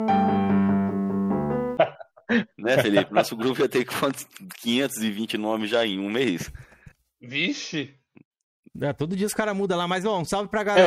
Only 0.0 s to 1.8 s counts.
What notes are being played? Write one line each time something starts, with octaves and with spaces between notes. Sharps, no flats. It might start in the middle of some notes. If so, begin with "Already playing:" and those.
Already playing: A3
G2 G5
G2
G2
G2
G2
G2
D2
B3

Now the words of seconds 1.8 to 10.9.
Né, Felipe? Nosso grupo já tem quantos? 520 nomes já em um mês. Vixe! É, todo dia os caras mudam lá, mas ó, um salve pra galera.